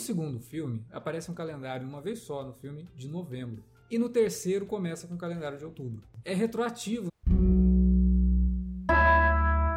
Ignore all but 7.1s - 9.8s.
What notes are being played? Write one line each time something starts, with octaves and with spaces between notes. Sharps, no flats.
B1 F3 F#3
D2 E4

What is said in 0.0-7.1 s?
segundo filme, aparece um calendário uma vez só no filme de novembro. E no terceiro começa com o calendário de outubro. É retroativo